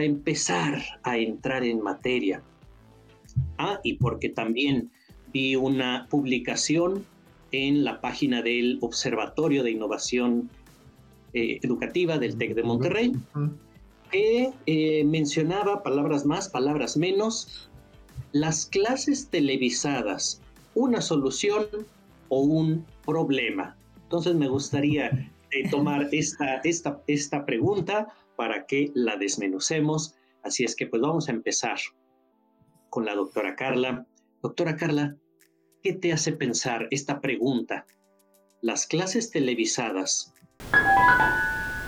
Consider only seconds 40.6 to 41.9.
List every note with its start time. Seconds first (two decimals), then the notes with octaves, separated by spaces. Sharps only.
40.74 G#6
40.85 G5
40.97 B5
41.08 F#6
41.20 A5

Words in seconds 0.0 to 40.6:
empezar a entrar en materia, Ah, y porque también vi una publicación en la página del Observatorio de Innovación eh, Educativa del TEC de Monterrey, que eh, mencionaba palabras más, palabras menos, las clases televisadas, una solución o un problema. Entonces me gustaría eh, tomar esta, esta, esta pregunta para que la desmenucemos. Así es que pues vamos a empezar con la doctora Carla. Doctora Carla, ¿qué te hace pensar esta pregunta? ¿Las clases televisadas,